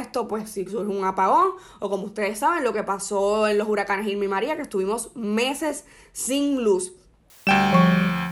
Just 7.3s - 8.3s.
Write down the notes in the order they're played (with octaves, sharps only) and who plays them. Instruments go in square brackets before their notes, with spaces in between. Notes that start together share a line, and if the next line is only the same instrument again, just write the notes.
[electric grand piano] D2 G5 E7 [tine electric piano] G3
[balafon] F3 C#6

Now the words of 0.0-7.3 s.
Esto pues si surge un apagón o como ustedes saben lo que pasó en los huracanes Irma y María, que estuvimos meses sin luz.